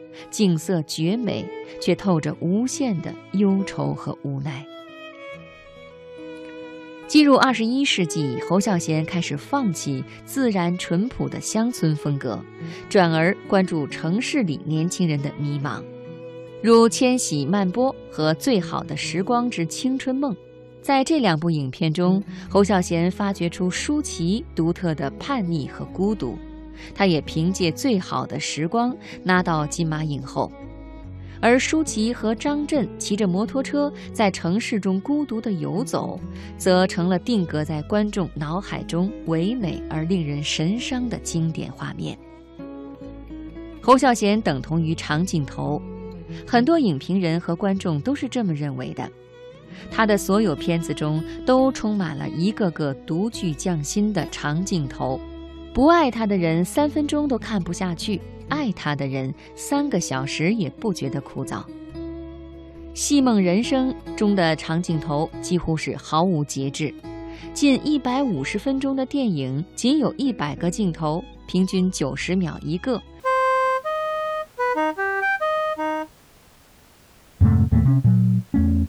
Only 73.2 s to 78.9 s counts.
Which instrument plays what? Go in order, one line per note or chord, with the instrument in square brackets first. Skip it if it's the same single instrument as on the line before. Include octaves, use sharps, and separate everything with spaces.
[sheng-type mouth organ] C5
D#5
B4
D#4
G4
G5
D#5
D#4
[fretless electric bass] F2 G#2 C3 A3
D#2 A2 A3 A#3
C3 C#4
A#2 F#3
E2 A3 C#4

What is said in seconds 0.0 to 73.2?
景色绝美，却透着无限的忧愁和无奈。进入二十一世纪，侯孝贤开始放弃自然淳朴的乡村风格，转而关注城市里年轻人的迷茫，如《千禧慢播》和《最好的时光之青春梦》。在这两部影片中，侯孝贤发掘出舒淇独特的叛逆和孤独。他也凭借最好的时光拿到金马影后，而舒淇和张震骑着摩托车在城市中孤独地游走，则成了定格在观众脑海中唯美而令人神伤的经典画面。侯孝贤等同于长镜头，很多影评人和观众都是这么认为的。他的所有片子中都充满了一个个独具匠心的长镜头。不爱他的人三分钟都看不下去，爱他的人三个小时也不觉得枯燥。《戏梦人生》中的长镜头几乎是毫无节制，近一百五十分钟的电影，仅有一百个镜头，平均九十秒一个，